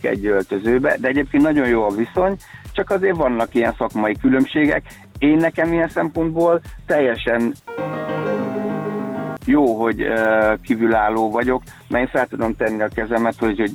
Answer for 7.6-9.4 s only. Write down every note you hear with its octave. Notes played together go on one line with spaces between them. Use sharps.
A#4
D#3 C5
A#3 D#5
D#3 C5
A#4
G#3 C5
C3
G#3
D#3
G#3
C3
D#3 A#3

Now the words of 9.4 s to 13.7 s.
jó, hogy uh, kívülálló vagyok, mert én fel tudom tenni a kezemet, hogy, hogy